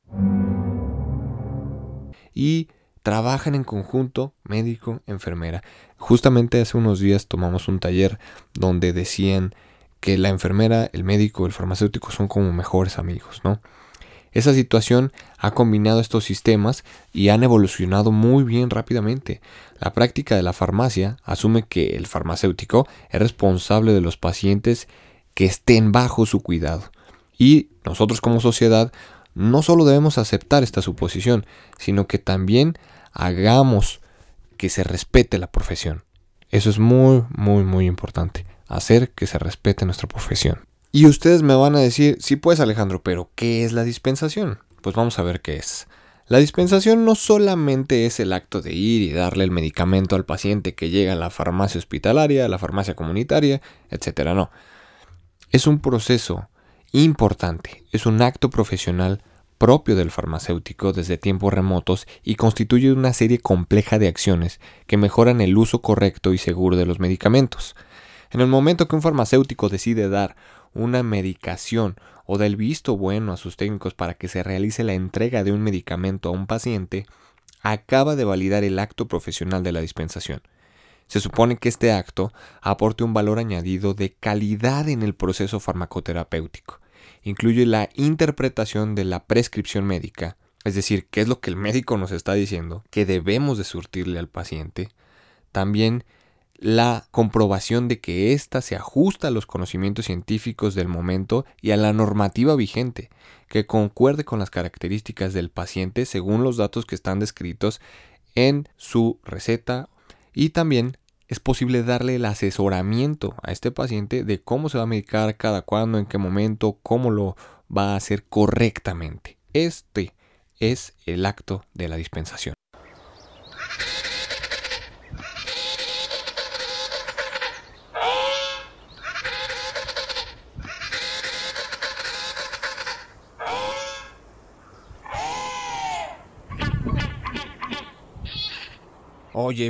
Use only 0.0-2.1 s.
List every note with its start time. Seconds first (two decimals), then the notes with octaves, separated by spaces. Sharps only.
0.10 G1 F2 F#3 G3 A#3 B3
0.73 C#2 A2 C3